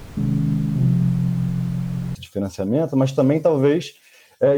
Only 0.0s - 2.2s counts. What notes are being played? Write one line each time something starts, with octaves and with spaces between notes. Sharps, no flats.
C2 C3 D#3 G#3 C#4
C2 C3 F3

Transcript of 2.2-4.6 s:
de financiamento, mas também talvez é,